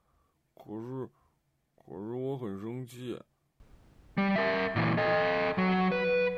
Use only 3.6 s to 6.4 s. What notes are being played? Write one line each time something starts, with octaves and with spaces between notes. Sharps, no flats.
G3
A#4 E5
A#2 E3
A4 D#5
F#3
B4